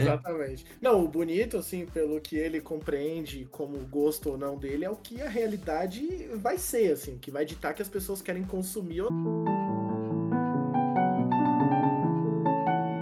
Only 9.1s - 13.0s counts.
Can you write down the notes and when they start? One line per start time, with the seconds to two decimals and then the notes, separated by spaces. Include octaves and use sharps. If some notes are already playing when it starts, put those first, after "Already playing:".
Already playing: E3
9.25 A3
9.46 G3 A5
9.67 A2
9.89 A2
10.10 E3
10.31 B3
10.53 C#3
10.74 B3 G5
10.96 F#3 F#5
11.17 B2
11.32 A5
11.39 D4
11.45 A5
11.60 C#3 A5
11.71 G5
11.81 C#3 A5
12.02 E3
12.24 A3
12.45 C#4 A5
12.67 E3 F#5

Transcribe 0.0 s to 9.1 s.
Exatamente. Né? Não, o bonito, assim, pelo que ele compreende como gosto ou não dele, é o que a realidade vai ser, assim, que vai ditar que as pessoas querem consumir ou